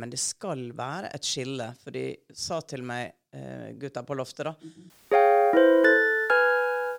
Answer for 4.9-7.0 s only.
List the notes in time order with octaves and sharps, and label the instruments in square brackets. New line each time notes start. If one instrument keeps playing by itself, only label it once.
[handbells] G#4 C#5 F5 G5
E4 B4 C5
A4 F#6 A6
B4 G#5 F6 G#6